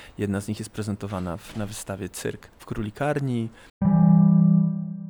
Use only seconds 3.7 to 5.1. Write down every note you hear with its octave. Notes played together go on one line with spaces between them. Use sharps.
E3 G3